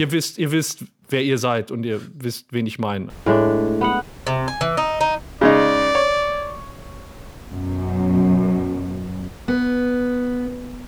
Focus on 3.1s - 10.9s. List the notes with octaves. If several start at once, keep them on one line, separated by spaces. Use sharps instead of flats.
A2 G#3 A3 D4
B3 B4 F#5
C3
G#5
E3
D#4
D#4
C#3 G#3 D#4 D5
C#5
F#2 B2
B3